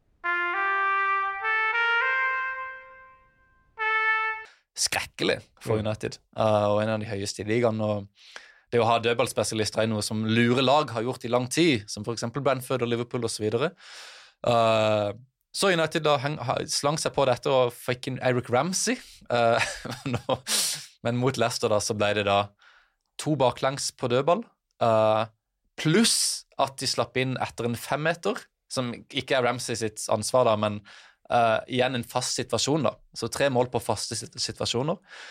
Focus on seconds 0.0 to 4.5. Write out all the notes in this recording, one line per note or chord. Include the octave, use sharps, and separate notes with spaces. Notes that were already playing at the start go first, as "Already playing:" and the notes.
F4
G4
A4
A#4
C5
A4